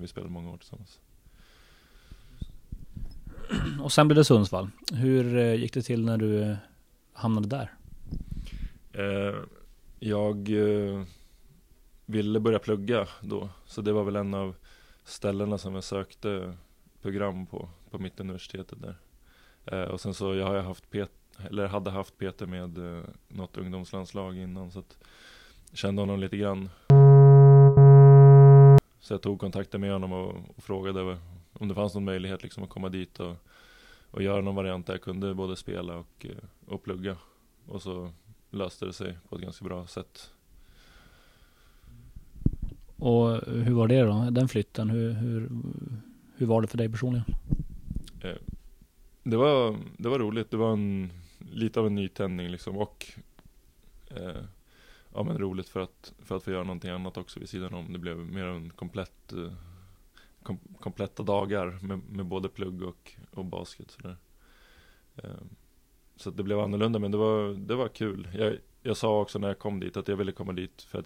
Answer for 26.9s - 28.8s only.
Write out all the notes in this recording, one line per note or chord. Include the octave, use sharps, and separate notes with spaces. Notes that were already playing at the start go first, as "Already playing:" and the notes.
Already playing: C#3
C#3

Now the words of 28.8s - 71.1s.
Så jag tog kontakten med honom och, och frågade om det fanns någon möjlighet liksom att komma dit och, och göra någon variant där jag kunde både spela och, eh, och plugga. Och så löste det sig på ett ganska bra sätt. Och hur var det då, den flytten? Hur, hur, hur var det för dig personligen? Eh, det var, det var roligt, det var en, lite av en nytändning liksom och eh, ja men roligt för att, för att få göra någonting annat också vid sidan om. Det blev mer en komplett, eh, kom, kompletta dagar med, med både plugg och, och basket. Sådär. Eh, så det blev annorlunda men det var, det var kul. Jag, jag sa också när jag kom dit att jag ville komma dit för att